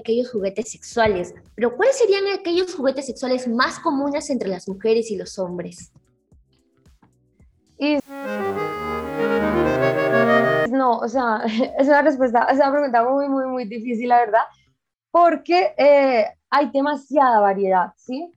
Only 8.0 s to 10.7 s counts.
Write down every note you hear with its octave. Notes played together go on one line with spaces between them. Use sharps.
C#4
G#3 C5
G2 G4
D#3 G#4
D#2
D#3
C#4
G#3 A#4
A#4
D#2
D#4
D#3 F4
C3 C5
D#3 C#5
C3 C#5
A#3 C#5
C3 D#5
D#3 D#5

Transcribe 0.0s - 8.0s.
aquellos juguetes sexuales, pero ¿cuáles serían aquellos juguetes sexuales más comunes entre las mujeres y los hombres? Y